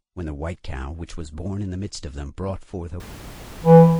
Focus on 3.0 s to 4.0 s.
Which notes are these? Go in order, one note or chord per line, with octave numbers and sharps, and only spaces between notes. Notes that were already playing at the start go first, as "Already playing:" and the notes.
E3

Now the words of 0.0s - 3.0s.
when the white cow which was born in the midst of them brought forth a